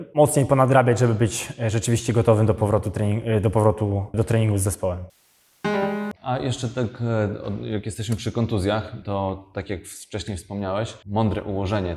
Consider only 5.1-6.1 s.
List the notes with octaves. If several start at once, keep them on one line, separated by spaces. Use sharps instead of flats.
G#3
G3
G#3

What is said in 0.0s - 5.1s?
mocniej ponadrabiać, żeby być rzeczywiście gotowym do powrotu, trening, do, powrotu do treningu z zespołem.